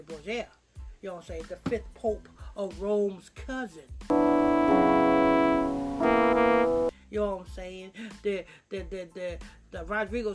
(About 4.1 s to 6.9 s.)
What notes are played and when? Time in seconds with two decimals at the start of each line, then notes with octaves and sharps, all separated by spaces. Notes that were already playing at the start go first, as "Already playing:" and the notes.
Already playing: D3 F#3 B3 D4 E4
4.68 C#3 F#3 B3
6.00 E3 A#3 B3 E4
6.34 A#3